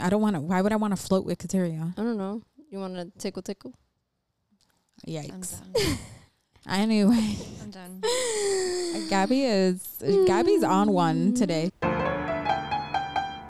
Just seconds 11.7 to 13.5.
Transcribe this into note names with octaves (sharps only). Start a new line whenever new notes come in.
E1 D2 D3 F3 C5
C5
C#5
E5
G#5
G5
G#5
G5
G5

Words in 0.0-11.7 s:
I don't want to. Why would I want to float with Kateria? I don't know. You want to tickle tickle? I'm Yikes. done. Anyway, I'm done. Gabby is Gabby's on one today.